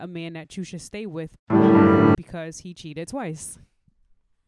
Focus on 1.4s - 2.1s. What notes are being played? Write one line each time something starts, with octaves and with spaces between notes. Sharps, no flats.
F#2 A2 D3 G3
G2
A2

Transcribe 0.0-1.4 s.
a man that you should stay with